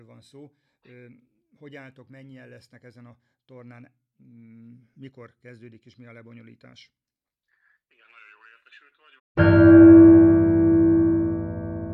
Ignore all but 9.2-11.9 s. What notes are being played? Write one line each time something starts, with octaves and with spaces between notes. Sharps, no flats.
A1 E2 G2 F6 G6 G#6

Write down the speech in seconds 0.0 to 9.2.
van szó. Hogy álltok, mennyien lesznek ezen a tornán, mm, mikor kezdődik és mi a lebonyolítás? Igen, nagyon jól értesült vagy,